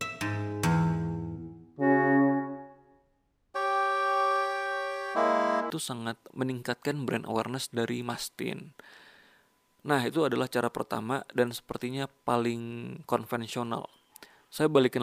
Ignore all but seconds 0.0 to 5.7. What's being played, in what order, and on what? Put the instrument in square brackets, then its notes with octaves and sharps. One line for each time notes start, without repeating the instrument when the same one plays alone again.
[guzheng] E5
G#2
E2
[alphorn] C#3 [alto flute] C#4 [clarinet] F#4
[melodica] G4 C#5 G5
G#3 A#3 E4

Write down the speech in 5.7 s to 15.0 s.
tuh sangat meningkatkan brand awareness dari Mastin. Nah, itu adalah cara pertama dan sepertinya paling konvensional. Saya balikin